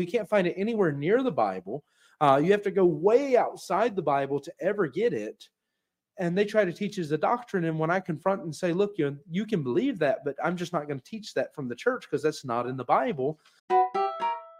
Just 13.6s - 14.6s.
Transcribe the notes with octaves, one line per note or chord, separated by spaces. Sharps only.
F#4 B4
G4 E5
A#4 C#5